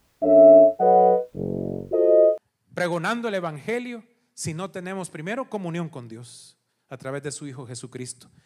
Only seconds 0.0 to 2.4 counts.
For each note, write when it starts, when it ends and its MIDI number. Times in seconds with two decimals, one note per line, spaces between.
0.23 0.65 42
0.23 0.65 62
0.23 0.65 69
0.23 0.65 73
0.23 0.65 76
0.80 1.14 54
0.80 1.14 69
0.80 1.14 71
0.80 1.14 73
0.80 1.14 75
0.80 1.14 78
1.35 1.82 30
1.92 2.28 65
1.92 2.28 66
1.92 2.28 69
1.92 2.28 72
1.92 2.28 75